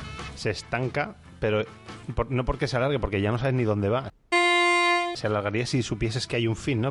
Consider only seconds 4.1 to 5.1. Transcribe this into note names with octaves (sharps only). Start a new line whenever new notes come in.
F4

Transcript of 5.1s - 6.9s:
Se alargaría si supieses que hay un fin, ¿no?